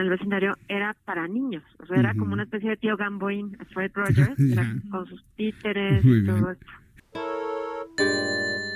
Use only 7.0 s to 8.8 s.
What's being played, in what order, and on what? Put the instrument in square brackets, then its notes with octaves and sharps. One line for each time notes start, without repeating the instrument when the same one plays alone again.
[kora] E4 [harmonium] A4 A#4 C#5
[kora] G2 G#3 G4 [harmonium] A#2 [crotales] A6